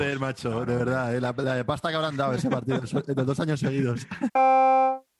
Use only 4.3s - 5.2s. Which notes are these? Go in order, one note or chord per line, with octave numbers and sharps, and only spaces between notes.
C4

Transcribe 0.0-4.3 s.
Joder, macho, de verdad. Eh, la, de pasta que habrán dado ese partido de dos años seguidos.